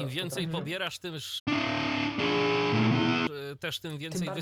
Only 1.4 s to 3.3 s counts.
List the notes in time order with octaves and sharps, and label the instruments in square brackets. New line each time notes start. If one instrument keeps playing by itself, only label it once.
[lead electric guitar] D4 E4
D4 G#4
A#2 A3
B3 E4